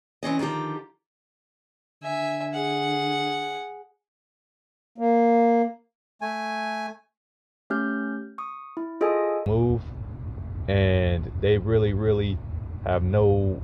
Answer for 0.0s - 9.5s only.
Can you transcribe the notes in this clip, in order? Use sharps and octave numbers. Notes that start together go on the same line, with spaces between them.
E3 C4 C#4 D#5
D3 D#3 F3 G4 A#5
D3 E5 G#5
G#4 F#5
A#3
A3 G#5
A3 C#4 G4 F6 G6
C#6 D#6
E4
F4 G#4 A4 D#5 G#5 D#6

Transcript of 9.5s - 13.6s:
move, and they really really have no